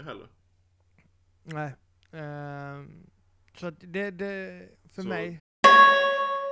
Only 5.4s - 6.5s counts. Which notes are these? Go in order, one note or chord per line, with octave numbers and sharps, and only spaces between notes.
C#5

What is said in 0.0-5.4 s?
heller. Nej. Ehm, så att det, det, för så, mig...